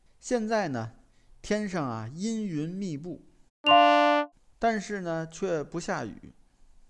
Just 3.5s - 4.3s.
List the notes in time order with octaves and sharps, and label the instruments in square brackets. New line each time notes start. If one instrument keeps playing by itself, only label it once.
[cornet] D4 [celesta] F5 C6 F7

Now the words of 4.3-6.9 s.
但是呢却不下雨。